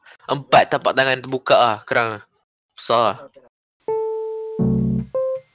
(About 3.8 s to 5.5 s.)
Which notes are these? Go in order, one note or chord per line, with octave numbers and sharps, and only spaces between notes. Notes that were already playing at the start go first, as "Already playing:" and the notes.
A4
C2 C3 F#3 A3
C5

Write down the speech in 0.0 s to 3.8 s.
empat tapak tangan terbuka ah kerang. Besar lah.